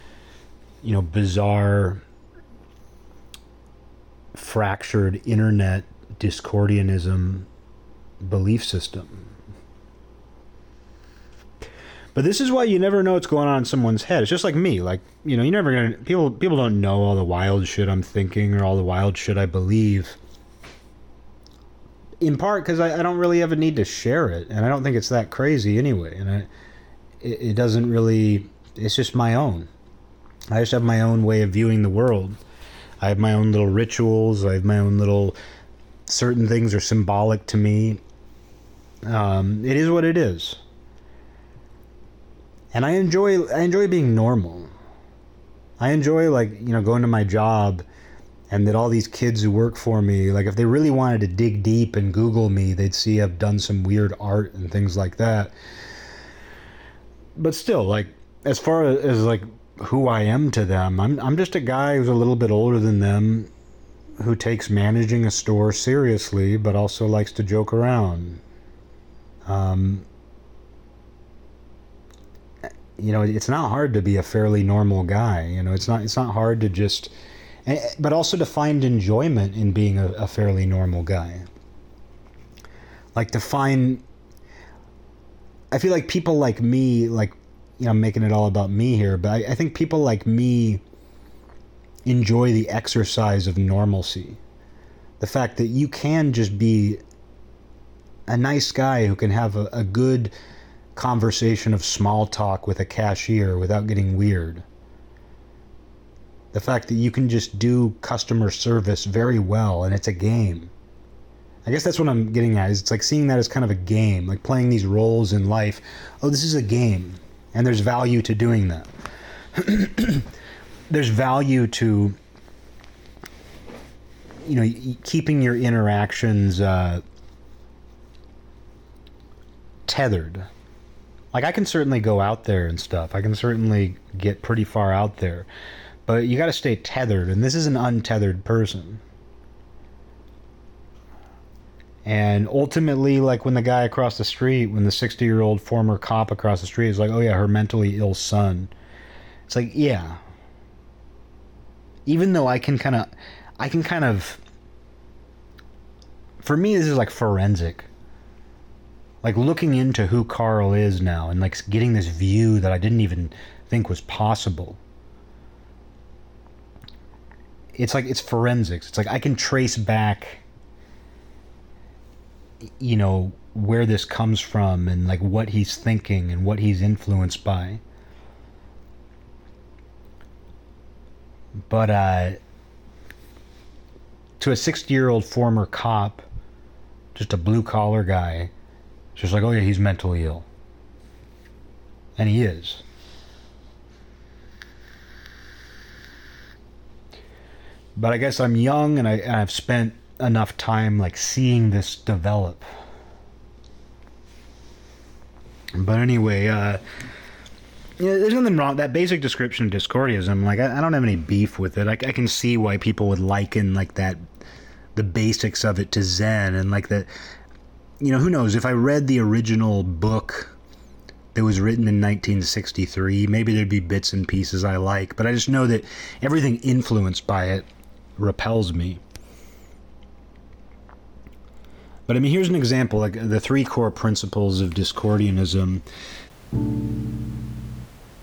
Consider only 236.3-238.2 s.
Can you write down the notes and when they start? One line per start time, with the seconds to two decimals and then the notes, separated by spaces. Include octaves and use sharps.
236.52 B1 A2 D4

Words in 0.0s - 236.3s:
you know, bizarre, fractured internet discordianism belief system. But this is why you never know what's going on in someone's head. It's just like me. Like, you know, you never gonna people people don't know all the wild shit I'm thinking or all the wild shit I believe in part because I, I, don't really have a need to share it, and I don't think it's that crazy anyway. And I, it, it doesn't really. It's just my own. I just have my own way of viewing the world. I have my own little rituals. I have my own little. Certain things are symbolic to me. Um, it is what it is, and I enjoy. I enjoy being normal. I enjoy like you know going to my job and that all these kids who work for me, like if they really wanted to dig deep and Google me, they'd see I've done some weird art and things like that. But still, like as far as like who I am to them. I'm I'm just a guy who's a little bit older than them who takes managing a store seriously but also likes to joke around. Um, you know, it's not hard to be a fairly normal guy. You know, it's not it's not hard to just Eh, but also to find enjoyment in being a, a fairly normal guy. Like to find I feel like people like me, like you know, I'm making it all about me here, but I, I think people like me enjoy the exercise of normalcy. The fact that you can just be a nice guy who can have a, a good conversation of small talk with a cashier without getting weird. The fact that you can just do customer service very well and it's a game. I guess that's what I'm getting at. Is it's like seeing that as kind of a game, like playing these roles in life. Oh, this is a game, and there's value to doing that. there's value to you know keeping your interactions uh, tethered. Like I can certainly go out there and stuff. I can certainly get pretty far out there, but you got to stay tethered. And this is an untethered person. And ultimately, like when the guy across the street, when the 60 year old former cop across the street is like, oh yeah, her mentally ill son. It's like, yeah. Even though I can kind of, I can kind of, for me, this is like forensic. Like looking into who Carl is now and like getting this view that I didn't even think was possible. It's like, it's forensics. It's like I can trace back you know where this comes from and like what he's thinking and what he's influenced by. But uh to a 60 year old former cop just a blue collar guy just like oh yeah he's mentally ill. And he is but i guess i'm young and, I, and i've spent enough time like seeing this develop. But anyway, uh, yeah, there's nothing wrong. That basic description of Discordianism, like I, I don't have any beef with it. I, I can see why people would liken like that, the basics of it to Zen, and like that. You know, who knows? If I read the original book that was written in 1963, maybe there'd be bits and pieces I like. But I just know that everything influenced by it repels me. But I mean, here's an example like the three core principles of Discordianism.